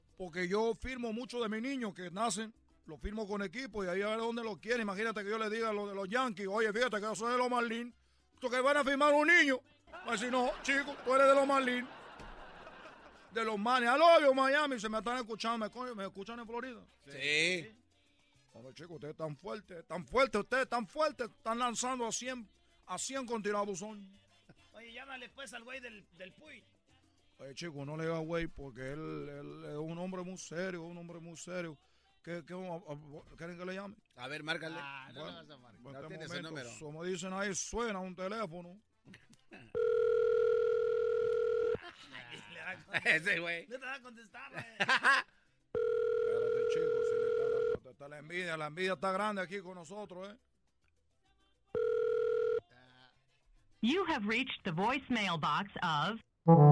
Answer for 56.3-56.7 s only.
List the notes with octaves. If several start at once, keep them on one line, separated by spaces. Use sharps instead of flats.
E3
D3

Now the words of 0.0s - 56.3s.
Porque yo firmo mucho de mis niños que nacen, los firmo con equipo y ahí a ver dónde los quieren. Imagínate que yo le diga a los de los Yankees, oye, fíjate que yo soy de los Marlins, tú que van a firmar un niño. Pues si no, chico, tú eres de los Marlins. De los Manes. Al hoyo, Miami, se me están escuchando, me escuchan en Florida. Sí. Hombre, chicos, ustedes están fuertes, tan fuertes, ustedes tan fuertes, están lanzando a 100, a 100 con tirabuzón. Oye, llámale pues al güey del, del Puy. Oye, chico, no le diga güey, porque él, él es un hombre muy serio, un hombre muy serio. ¿Qué, qué, a- a- ¿Quieren que le llame? A ver, márcale. Ah, no Bueno, vas a marcar. No este momento, número. Como dicen ahí, suena un teléfono. Ese güey. No te va a contestar, güey. Espérate, chico, si le está, la envidia, la envidia está grande aquí con nosotros, ¿eh? You have reached the voicemail box of.